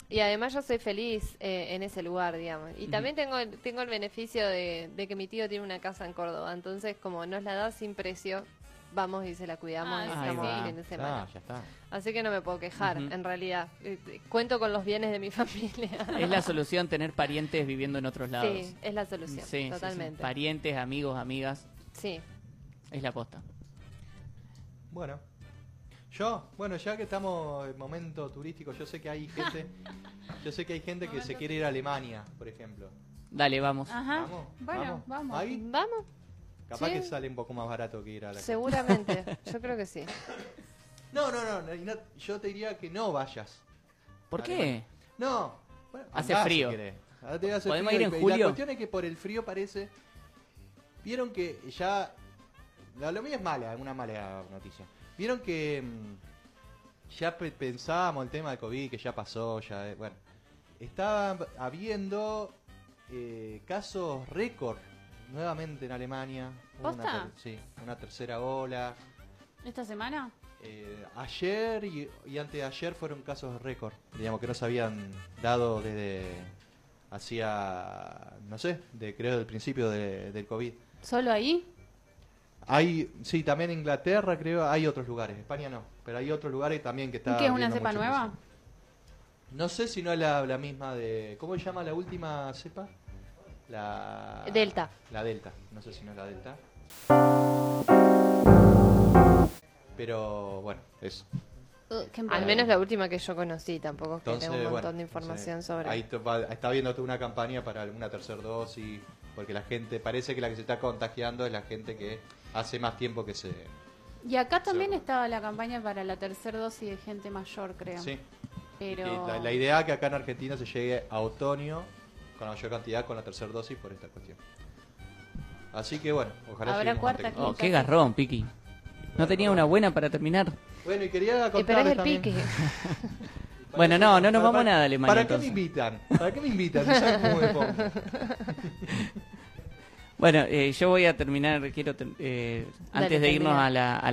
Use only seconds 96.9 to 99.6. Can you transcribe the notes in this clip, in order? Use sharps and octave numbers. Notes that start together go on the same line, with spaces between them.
C3 D4 D5 F5 F#5
G3 C4 D#4 F#4 F5
A1 G2 F3 G3
A1 F2 F3 F#4 C5 G5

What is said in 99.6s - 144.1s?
pero bueno, eso. Uh, Al menos la última que yo conocí, tampoco es que Entonces, tengo un montón bueno, de información entonces, sobre. Ahí va- está viendo toda una campaña para una tercera dosis, porque la gente, parece que la que se está contagiando es la gente que hace más tiempo que se... Y acá también Sí. estaba la campaña para la tercera dosis de gente mayor, creo. Sí. Pero... La idea es que acá en Argentina se llegue a otoño con la mayor cantidad con la tercera dosis por esta cuestión. Así que bueno, ojalá Habrá cuarta, Oh, qué garrón, Piki. No tenía una buena para terminar. Bueno, y quería contarles el también... pique. Bueno, no, no nos Para- vamos nada a Alemania, ¿Para qué me invitan? ¿Para qué me invitan? Bueno, eh, yo voy a terminar, quiero eh, Dale, antes de irnos a la, a